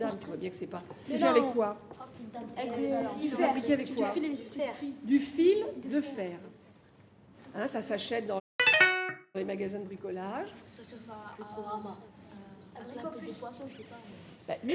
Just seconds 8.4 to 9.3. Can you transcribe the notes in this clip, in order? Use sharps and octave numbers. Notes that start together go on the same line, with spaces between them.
B4
A5
D#5
F#4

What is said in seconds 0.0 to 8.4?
dame, tu vois bien que c'est pas. C'est Mais fait avec quoi Avec C'est fabriqué avec quoi Du fer. Du fil de fer. Hein, ça s'achète dans